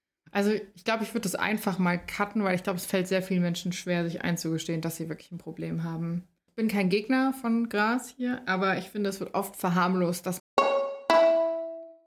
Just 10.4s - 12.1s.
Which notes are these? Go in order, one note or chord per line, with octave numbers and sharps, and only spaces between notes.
C#5
E4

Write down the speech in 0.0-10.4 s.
Also ich glaube, ich würde das einfach mal cutten, weil ich glaube, es fällt sehr vielen Menschen schwer, sich einzugestehen, dass sie wirklich ein Problem haben. Ich bin kein Gegner von Gras hier, aber ich finde, es wird oft verharmlost, dass